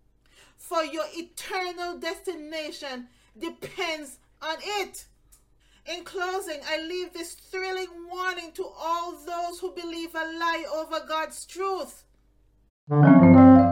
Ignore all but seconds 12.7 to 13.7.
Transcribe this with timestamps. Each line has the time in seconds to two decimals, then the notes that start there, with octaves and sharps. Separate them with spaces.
12.90 D3
13.03 F3 F#3 C4 C#4
13.19 G2 F3 C4
13.34 C4 C#5 D5
13.56 D5 F5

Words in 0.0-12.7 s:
For your eternal destination depends on it. In closing, I leave this thrilling warning to all those who believe a lie over God's truth.